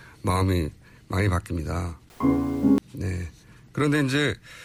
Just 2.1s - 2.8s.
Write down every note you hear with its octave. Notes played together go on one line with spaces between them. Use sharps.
E2 C#3 E3 C6
C3 G#3 C#4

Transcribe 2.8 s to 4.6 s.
네. 그런데 이제